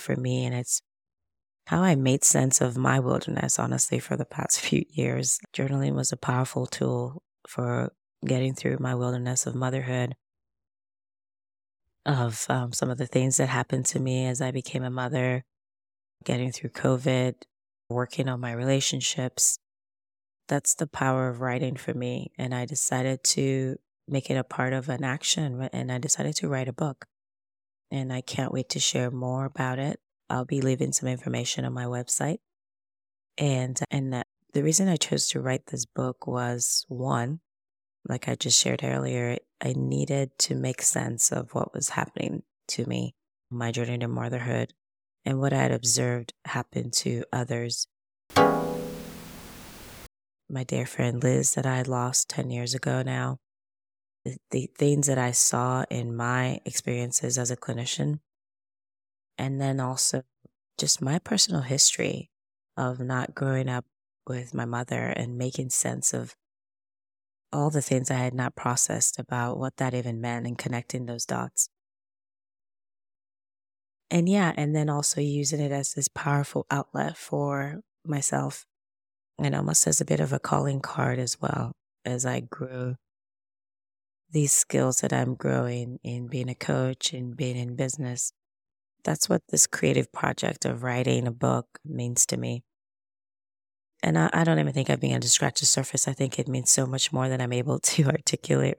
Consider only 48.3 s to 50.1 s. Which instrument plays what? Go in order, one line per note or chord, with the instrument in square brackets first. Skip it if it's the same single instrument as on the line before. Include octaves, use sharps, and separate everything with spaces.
[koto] E3 G3 G#3 A#3 B3 C#4